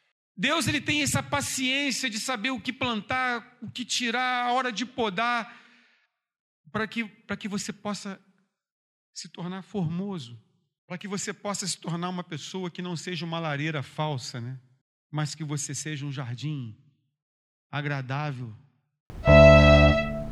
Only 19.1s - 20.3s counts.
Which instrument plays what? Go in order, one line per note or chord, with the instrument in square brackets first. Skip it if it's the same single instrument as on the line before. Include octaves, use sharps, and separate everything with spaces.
[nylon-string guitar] D2 [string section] E5